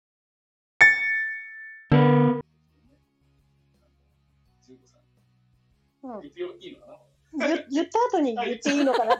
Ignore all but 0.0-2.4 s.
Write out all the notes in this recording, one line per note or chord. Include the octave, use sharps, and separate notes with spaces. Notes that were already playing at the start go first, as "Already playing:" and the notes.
A6 C#7
D3 B3 A#4 B4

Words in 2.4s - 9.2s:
ね、純子さん、うん言ってよいいのかな？言言った後に言っていいのかな？